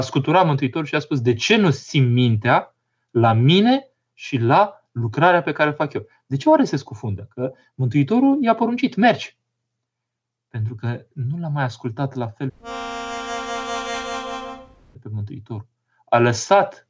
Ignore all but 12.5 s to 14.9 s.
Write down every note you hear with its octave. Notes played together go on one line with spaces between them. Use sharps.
A#3 C4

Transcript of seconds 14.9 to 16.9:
pe Mântuitor. A lăsat